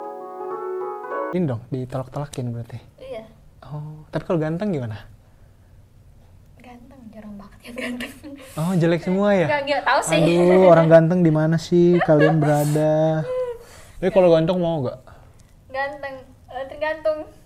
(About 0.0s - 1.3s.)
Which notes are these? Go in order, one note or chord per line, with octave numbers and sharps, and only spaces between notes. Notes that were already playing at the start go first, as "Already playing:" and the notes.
Already playing: F#3 B3 E4 G#4
F#4
G#4
F#4 A4
G#4 B4
B4
A3 D#4 A4 C#5